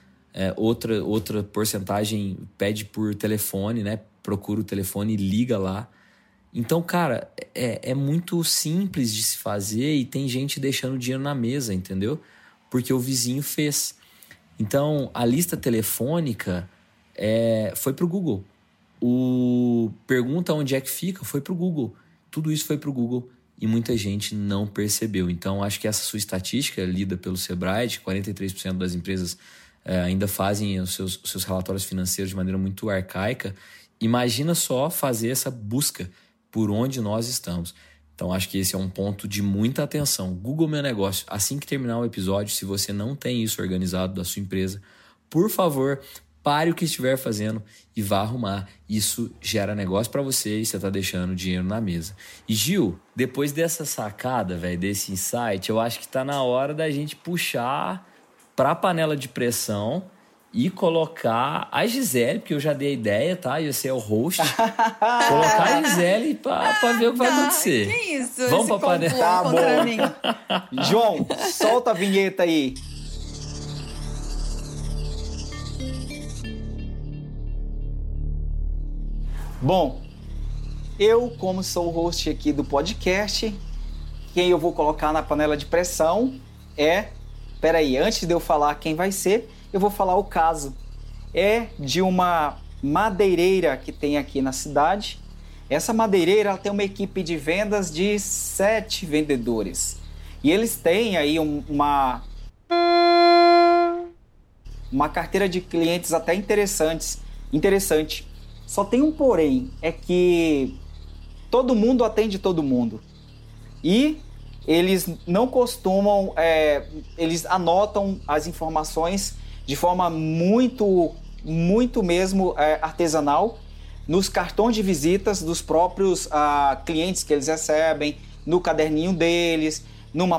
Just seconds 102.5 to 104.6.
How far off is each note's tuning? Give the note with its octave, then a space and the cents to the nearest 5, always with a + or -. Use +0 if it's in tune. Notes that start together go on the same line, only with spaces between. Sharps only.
F4 -20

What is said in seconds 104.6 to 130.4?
uma carteira de clientes até interessantes, interessante. Só tem um porém, é que todo mundo atende todo mundo. E eles não costumam, é, eles anotam as informações de forma muito muito mesmo é, artesanal nos cartões de visitas dos próprios ah, clientes que eles recebem, no caderninho deles, numa